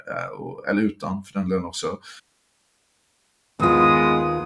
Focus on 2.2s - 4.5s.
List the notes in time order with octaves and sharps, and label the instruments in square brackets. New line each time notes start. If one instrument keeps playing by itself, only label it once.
[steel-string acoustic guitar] D#2 F4 [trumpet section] G#3 B3 D#6